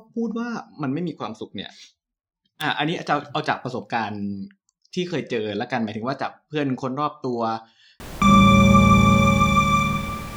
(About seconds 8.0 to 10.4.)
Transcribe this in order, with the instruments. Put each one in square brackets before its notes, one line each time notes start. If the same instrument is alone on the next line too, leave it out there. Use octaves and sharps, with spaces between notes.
[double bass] A1 C#4 [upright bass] D2 G3 [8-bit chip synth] D6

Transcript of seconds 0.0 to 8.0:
พูดว่ามันไม่มีความสุขเนี่ยอะอันนี้จะเอาจากประสบการณ์ที่เคยเจอแล้วกันหมายถึงว่าจากเพื่อนคนรอบตัว